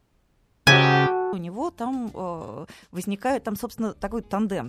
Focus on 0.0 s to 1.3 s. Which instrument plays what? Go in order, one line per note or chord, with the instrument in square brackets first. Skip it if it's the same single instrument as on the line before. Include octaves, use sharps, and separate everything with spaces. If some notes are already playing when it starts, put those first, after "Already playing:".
[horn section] G#2 G4 [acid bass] C#3 [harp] F#4 A4 [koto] G#5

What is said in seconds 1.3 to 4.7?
У него там э, возникает, там, собственно, такой тандем.